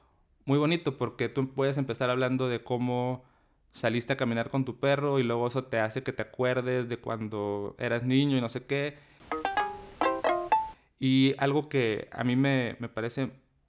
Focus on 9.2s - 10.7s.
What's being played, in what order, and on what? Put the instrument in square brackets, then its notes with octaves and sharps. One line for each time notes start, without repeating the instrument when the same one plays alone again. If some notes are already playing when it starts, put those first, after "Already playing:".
[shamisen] D#3
G4
G3 G#4
E4 G4 C5
F4 D#5 E5
A5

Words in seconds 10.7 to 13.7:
Y algo que a mí me, me parece